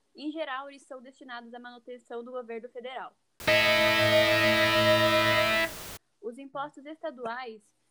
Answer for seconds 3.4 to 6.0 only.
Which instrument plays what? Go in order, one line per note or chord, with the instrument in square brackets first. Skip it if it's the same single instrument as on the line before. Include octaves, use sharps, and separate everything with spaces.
[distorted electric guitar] E4 A4 [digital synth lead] D#5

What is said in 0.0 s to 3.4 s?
Em geral, eles são destinados à manutenção do governo federal.